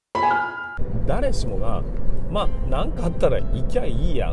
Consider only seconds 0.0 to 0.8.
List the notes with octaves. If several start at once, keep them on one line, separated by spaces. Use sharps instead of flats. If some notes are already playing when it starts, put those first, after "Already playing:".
B5
G#5
F6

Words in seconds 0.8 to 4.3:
誰しもがまあ何かあったら行きゃいいや。